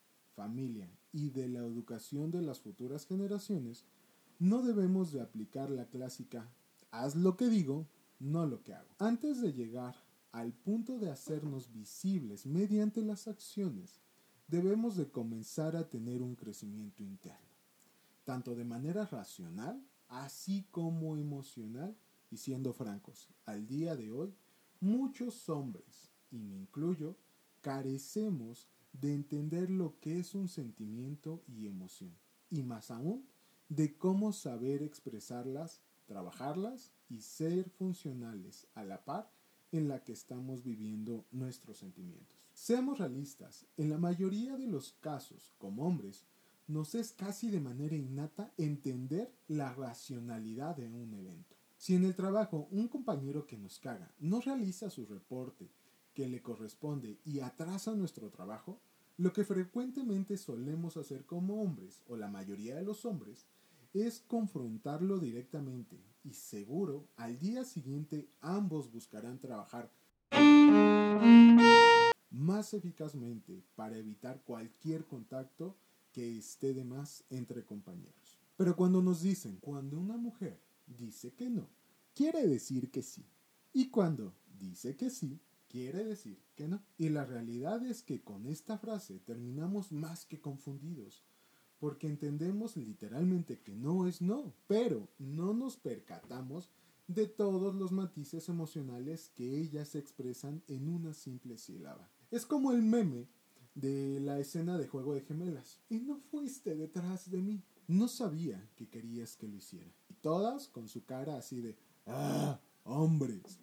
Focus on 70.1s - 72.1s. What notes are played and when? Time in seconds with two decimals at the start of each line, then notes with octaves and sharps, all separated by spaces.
70.33 D4
70.72 G#3
71.20 A#3
71.61 A#4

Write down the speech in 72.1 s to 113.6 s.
más eficazmente para evitar cualquier contacto que esté de más entre compañeros. Pero cuando nos dicen, cuando una mujer dice que no, quiere decir que sí. Y cuando dice que sí, quiere decir que no. Y la realidad es que con esta frase terminamos más que confundidos, porque entendemos literalmente que no es no, pero no nos percatamos de todos los matices emocionales que ellas expresan en una simple sílaba. Es como el meme de la escena de juego de gemelas. Y no fuiste detrás de mí. No sabía que querías que lo hiciera. Y todas con su cara así de... ¡Ah! hombres.